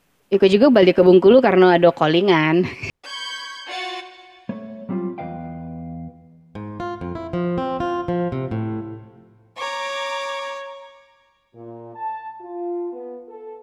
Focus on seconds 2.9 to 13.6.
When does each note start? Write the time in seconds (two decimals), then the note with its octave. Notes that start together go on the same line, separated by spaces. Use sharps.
3.06 B5 C#6 G6 G#6
3.67 F4 F#4 F#5 A6 C#7
4.49 A3 C#5
4.89 F#3 G3 C4 C#4 F4
5.18 E2 D#3 B4 D#5 F5 G5
6.55 G#2
6.80 F4
7.01 F2
7.15 E4
7.33 F3
7.58 C4
7.80 F4
8.08 F3
8.32 C3
8.51 A2
9.58 C#5 A#5 D6
11.54 A#2
11.95 A5
12.40 F4
12.93 B3
13.28 A4